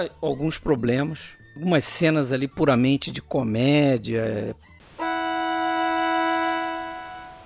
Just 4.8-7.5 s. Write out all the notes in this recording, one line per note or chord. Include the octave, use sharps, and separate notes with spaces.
E4 F#5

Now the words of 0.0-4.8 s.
alguns problemas, algumas cenas ali puramente de comédia,